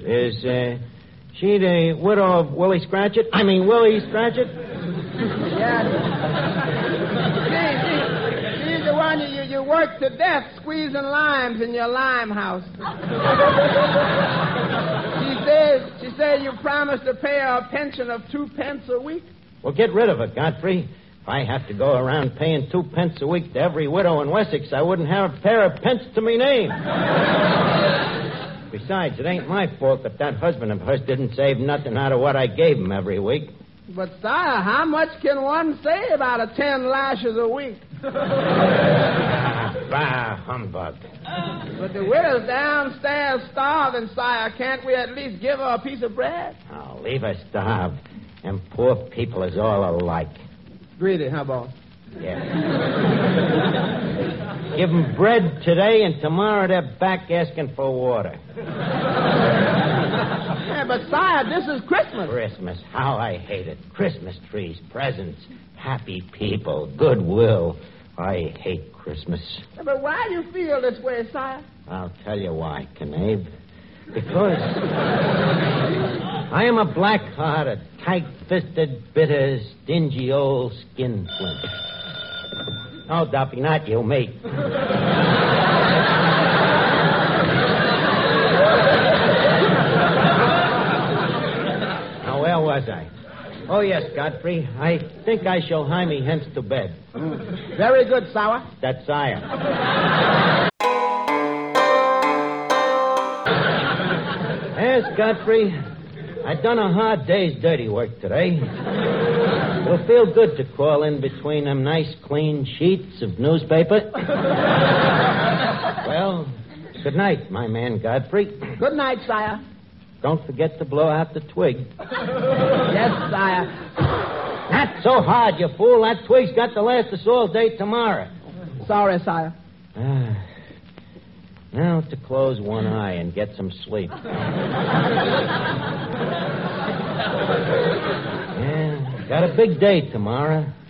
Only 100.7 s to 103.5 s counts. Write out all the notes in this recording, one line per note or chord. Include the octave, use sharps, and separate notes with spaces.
G#3 B3
D3
G3 C4
D3
G3 C4
G3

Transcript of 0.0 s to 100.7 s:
Is, uh, she the widow of Willie Scratchit? I mean, Willie Scratchit? Yeah. she, she, she's the one you, you, you work to death squeezing limes in your lime house. she says she said you promised to pay her a pension of two pence a week. Well, get rid of it, Godfrey. If I have to go around paying two pence a week to every widow in Wessex, I wouldn't have a pair of pence to me name. Besides, it ain't my fault that that husband of hers didn't save nothing out of what I gave him every week. But, sire, how much can one say about a ten lashes a week? Bah, humbug. But the widow's downstairs starving, sire. Can't we at least give her a piece of bread? Oh, leave her starve. And poor people is all alike. Greedy, huh, boss? Yeah. Give 'em bread today, and tomorrow they're back asking for water. Yeah, but, sire, this is Christmas. Christmas, how I hate it. Christmas trees, presents, happy people, goodwill. I hate Christmas. But why do you feel this way, sire? I'll tell you why, Knave. Because I am a black-hearted, tight-fisted, bitter, stingy old skinflint. Oh, Duffy, not you, me. now, where was I? Oh, yes, Godfrey. I think I shall hie me hence to bed. Very good, sire. That's sire.